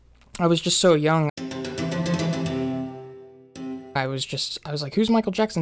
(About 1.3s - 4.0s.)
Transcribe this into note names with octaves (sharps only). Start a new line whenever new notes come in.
C3
C3
B2 D3
C3 E3
D3 F3
D3 F3
A3
E3 G#3
C3 E3
C3
C3